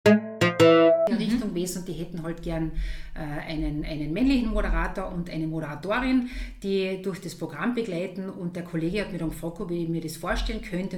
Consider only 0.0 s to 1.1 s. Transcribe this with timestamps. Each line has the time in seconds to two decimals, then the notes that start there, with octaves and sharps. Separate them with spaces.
0.06 G#3
0.41 F3
0.60 E3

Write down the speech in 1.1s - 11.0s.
der mhm. Richtung gewesen und die hätten halt gern äh, einen, einen männlichen Moderator und eine Moderatorin, die durch das Programm begleiten und der Kollege hat mir dann gefragt, ob ich mir das vorstellen könnte